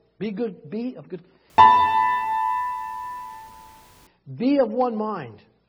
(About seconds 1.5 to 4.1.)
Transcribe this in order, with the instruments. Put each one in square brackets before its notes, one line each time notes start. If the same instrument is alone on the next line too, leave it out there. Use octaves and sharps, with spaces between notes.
[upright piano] A5 B5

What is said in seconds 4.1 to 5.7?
be of one mind.